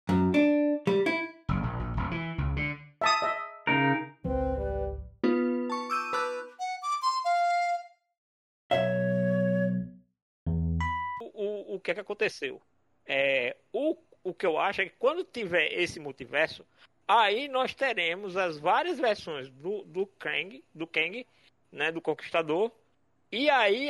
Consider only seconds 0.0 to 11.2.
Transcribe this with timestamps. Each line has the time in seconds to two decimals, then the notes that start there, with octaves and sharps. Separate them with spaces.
0.09 F#2
0.34 D4
0.87 G3
1.06 E4
1.49 F#1
1.63 A#1
1.79 A#1
1.97 E1
2.11 E3
2.38 C#2
2.56 D3
3.01 E5 A5 D#6
3.22 D#5 E5
3.67 C#3 D#4 A#4
4.25 G#1 C#2 F3 C4 B4
4.57 G3
5.24 B3 D#4 F4 B4
5.70 A5 C#6
5.90 D6 E6 G6 D#7
6.13 B4 A5 B5 D6 F#6
6.59 F#5
6.82 D6
7.02 C6
7.25 F5
8.71 B1 F2 C#5 E5
10.47 E2
10.81 B5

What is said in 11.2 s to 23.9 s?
o, o que é que aconteceu? É, o, o que eu acho é que quando tiver esse multiverso, aí nós teremos as várias versões do, do Kang, do Kang, né, do Conquistador, e aí